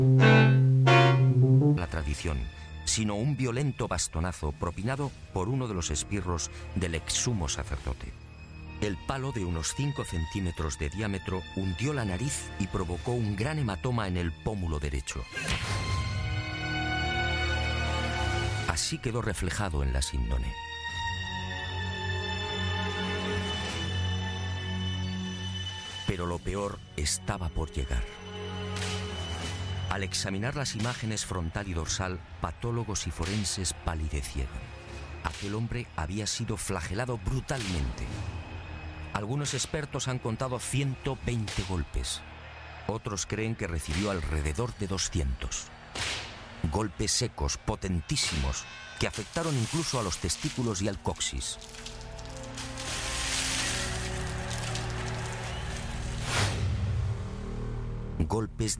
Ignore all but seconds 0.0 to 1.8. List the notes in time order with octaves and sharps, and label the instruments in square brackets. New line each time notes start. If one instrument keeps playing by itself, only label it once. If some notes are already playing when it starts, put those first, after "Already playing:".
Already playing: [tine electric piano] C3
[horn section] G2 E3 A3
F#3 A#3 C#4 F4
[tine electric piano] C3
B2
C3
C#3
D3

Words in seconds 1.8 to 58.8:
la tradición, sino un violento bastonazo propinado por uno de los espirros del exsumo sacerdote. El palo de unos 5 centímetros de diámetro hundió la nariz y provocó un gran hematoma en el pómulo derecho. Así quedó reflejado en la síndone. Pero lo peor estaba por llegar. Al examinar las imágenes frontal y dorsal, patólogos y forenses palidecieron. Aquel hombre había sido flagelado brutalmente. Algunos expertos han contado 120 golpes. Otros creen que recibió alrededor de 200. Golpes secos, potentísimos, que afectaron incluso a los testículos y al coxis. golpes